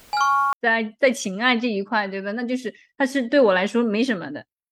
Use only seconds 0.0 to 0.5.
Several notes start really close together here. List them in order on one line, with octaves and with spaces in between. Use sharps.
G#5 F6 C#6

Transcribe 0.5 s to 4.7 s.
在在情爱这一块，对吧？那就是他是对我来说没什么的。